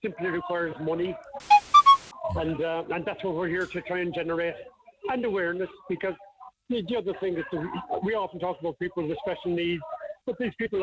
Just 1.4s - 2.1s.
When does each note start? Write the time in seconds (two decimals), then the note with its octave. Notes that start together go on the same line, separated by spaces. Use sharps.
1.50 G#5
1.74 D6
1.86 C#6